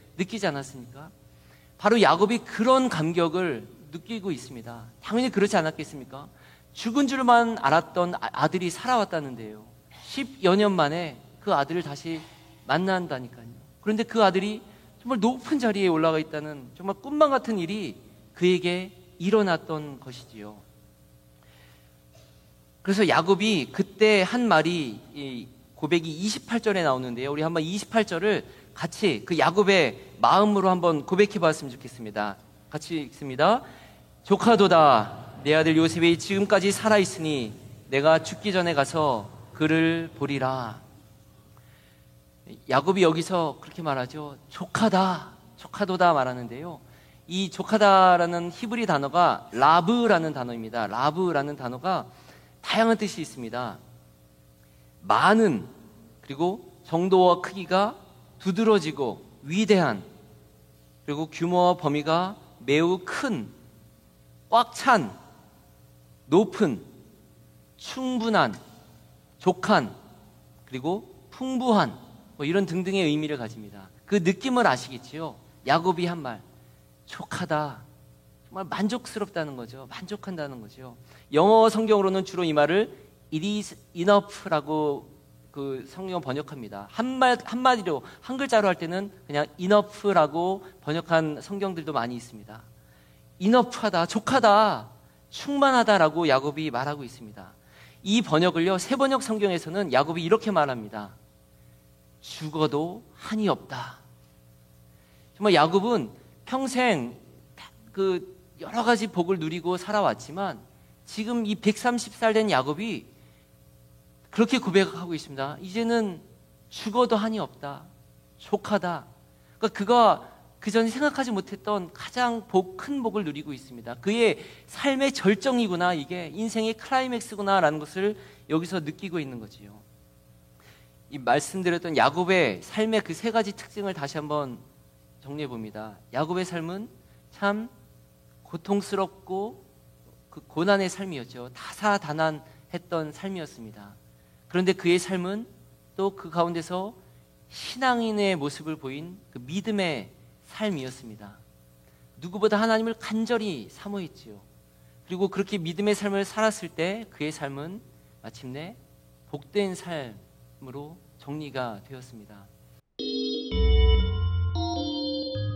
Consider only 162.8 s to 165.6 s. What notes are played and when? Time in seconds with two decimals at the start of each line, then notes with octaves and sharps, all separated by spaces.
162.99 C4 D#4 G#4 A#4
163.52 B1 E2 F#3 A4
164.00 F2
164.55 E4 F5 A#5
164.76 D4 C5
165.35 G#2